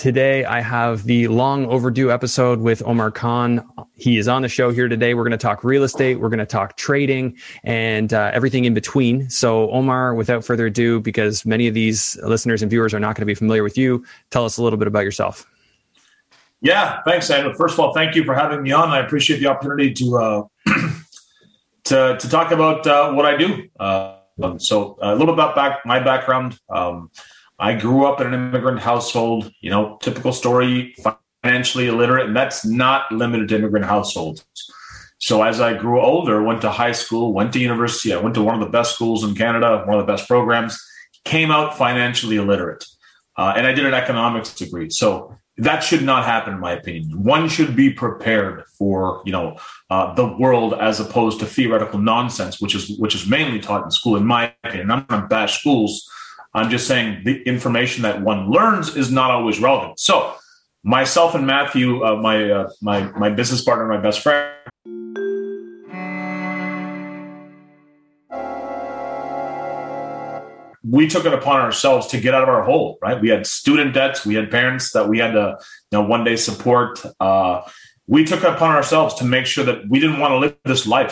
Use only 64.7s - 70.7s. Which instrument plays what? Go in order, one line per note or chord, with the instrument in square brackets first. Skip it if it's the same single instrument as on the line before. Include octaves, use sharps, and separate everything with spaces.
[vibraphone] A3 F4
[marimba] G4
[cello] D3 F#3
[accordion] D2 A2 C4 C#4 E5 F5